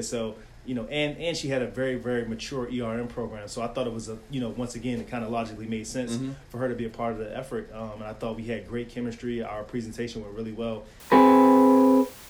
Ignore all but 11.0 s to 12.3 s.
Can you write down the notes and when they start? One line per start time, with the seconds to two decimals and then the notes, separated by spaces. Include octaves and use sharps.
11.12 C4 G#4 B4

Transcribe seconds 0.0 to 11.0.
So you know, and and she had a very very mature ERM program. So I thought it was a you know once again it kind of logically made sense mm-hmm. for her to be a part of the effort. Um, and I thought we had great chemistry. Our presentation went really well,